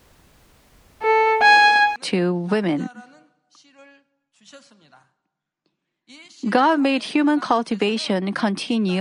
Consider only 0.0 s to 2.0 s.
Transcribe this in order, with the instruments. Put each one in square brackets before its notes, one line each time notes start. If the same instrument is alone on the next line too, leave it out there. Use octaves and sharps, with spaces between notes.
[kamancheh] A4
G#5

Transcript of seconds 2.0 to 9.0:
to women. God made human cultivation continue